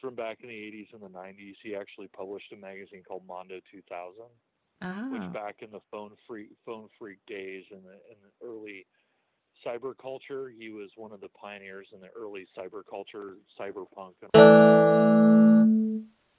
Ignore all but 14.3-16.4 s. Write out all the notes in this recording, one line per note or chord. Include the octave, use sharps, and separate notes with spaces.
E3 A3 D4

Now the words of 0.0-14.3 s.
from back in the 80s and the 90s. He actually published a magazine called Mondo 2000, Ah. which back in the phone phreak phone phreak days and the in the early cyber culture, he was one of the pioneers in the early cyber culture, cyberpunk and